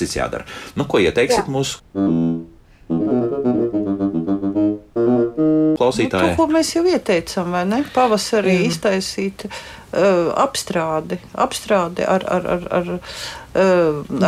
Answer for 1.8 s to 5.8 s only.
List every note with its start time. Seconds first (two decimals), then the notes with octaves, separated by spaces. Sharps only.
1.95 G2
2.07 E2
2.90 E2
2.99 G#2
3.06 C#3
3.10 B2
3.20 A#2
3.31 C#3
3.44 B2
3.53 G#2
3.59 A#2
3.73 G#2
3.86 G2
3.99 G2
4.13 E2
4.27 G2
4.42 G2
4.55 G#2
4.96 A#2
5.06 B2
5.16 A#2
5.37 D#3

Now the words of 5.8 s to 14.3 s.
klausītājiem? Nu, to, ko mēs jau ieteicām, vai ne? Pavasarī mm. iztaisīt uh, apstrādi, apstrādi ar, ar, ar, ar, uh,